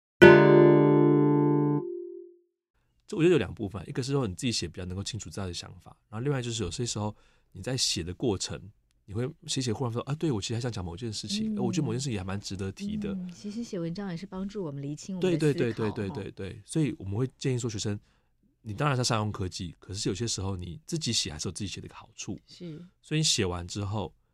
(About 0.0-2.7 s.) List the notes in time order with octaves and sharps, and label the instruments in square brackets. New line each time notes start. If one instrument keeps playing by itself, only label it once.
[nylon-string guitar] D3 G#3 D4 [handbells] F4 G4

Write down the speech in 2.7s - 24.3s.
这我觉得有两部分，一个是说你自己写比较能够清楚自己的想法，然后另外就是有些时候你在写的过程，你会写写忽然说啊，对我其实还想讲某件事情，我觉得某件事情也还蛮值得提的。其实写文章也是帮助我们厘清我们对对对对对对对，所以我们会建议说，学生你当然是善用科技，可是有些时候你自己写还是有自己写的一个好处，是，所以你写完之后，